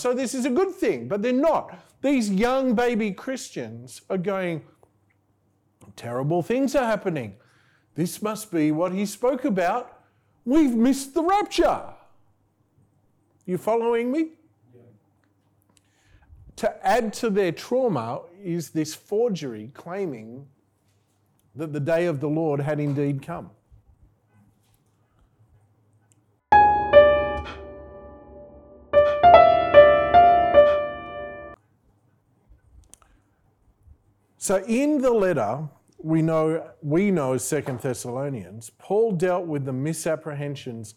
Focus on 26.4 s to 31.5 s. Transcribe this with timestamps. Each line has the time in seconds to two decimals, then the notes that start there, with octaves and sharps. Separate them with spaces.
26.52 G#5
26.93 D5
28.93 D5
29.23 F5
29.34 E5
29.74 D5
30.14 F5
30.54 D5